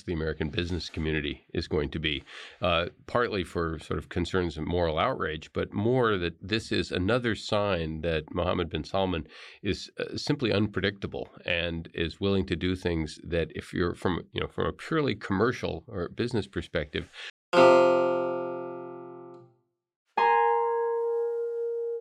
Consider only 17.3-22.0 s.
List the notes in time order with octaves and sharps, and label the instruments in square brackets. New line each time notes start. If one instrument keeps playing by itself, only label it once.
[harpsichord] C3 F3
[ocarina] A#4 [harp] G#5 A#5 C6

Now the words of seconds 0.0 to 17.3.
of the American business community is going to be. Uh, partly for sort of concerns of moral outrage, but more that this is another sign that Mohammed bin Salman is uh, simply unpredictable and is willing to do things that, if you're from you know from a purely commercial or business perspective,